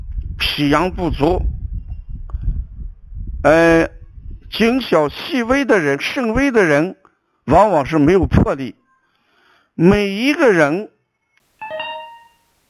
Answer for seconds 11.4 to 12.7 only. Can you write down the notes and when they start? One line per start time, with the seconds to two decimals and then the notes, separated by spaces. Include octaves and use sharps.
11.62 A5
11.71 D#5
11.80 A#5